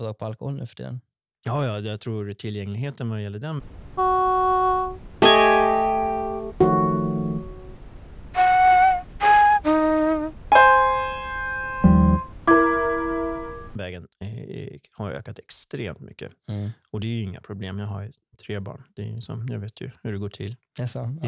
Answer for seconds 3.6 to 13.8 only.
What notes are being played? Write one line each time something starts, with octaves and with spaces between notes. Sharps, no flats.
F#4
A3 G4 D#5 G#5
D#3 F3 A3 F#4
F#5
G#5
D#4
C5 G#5
D#2 F3 G3
E4 A#4 D6 G#6